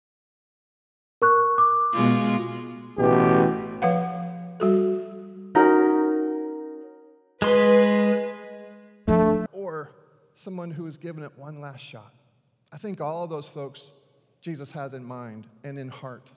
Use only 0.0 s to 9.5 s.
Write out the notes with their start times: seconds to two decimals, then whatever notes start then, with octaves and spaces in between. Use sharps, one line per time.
1.22 A#4 C#6 F#6
1.58 D6
1.93 B2 G#3 F4
2.98 A1 B2 E3 G4
3.82 F3 B4 F5 F#5
4.60 G3 F#4 A4
5.55 C#4 D#4 F#4 A#4
7.42 G#3 B4 C6
9.08 F3 A3 D4